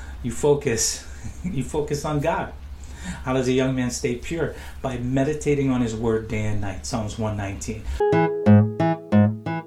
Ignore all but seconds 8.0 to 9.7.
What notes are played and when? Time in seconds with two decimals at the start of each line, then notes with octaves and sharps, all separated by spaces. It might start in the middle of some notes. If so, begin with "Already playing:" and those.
Already playing: G#4
8.12 E3
8.46 G#2
8.80 E3
9.12 G#2
9.46 E3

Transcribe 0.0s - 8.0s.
You focus. you focus on God. How does a young man stay pure? By meditating on his word day and night. Psalms 119.